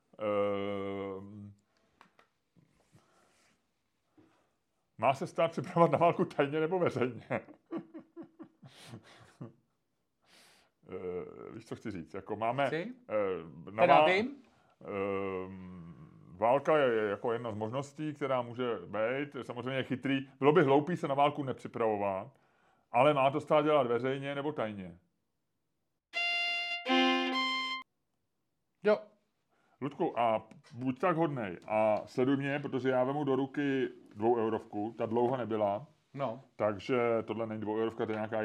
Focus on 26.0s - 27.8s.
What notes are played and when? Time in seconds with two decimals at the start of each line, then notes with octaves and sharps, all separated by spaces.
26.14 F5
26.86 C4 F4
27.33 C6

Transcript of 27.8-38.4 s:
Jo, Ludku, a buď tak hodnej a sleduj mě, protože já vemu do ruky dvou eurovku, ta dlouho nebyla, no. takže tohle není dvou eurovka, to je nějaká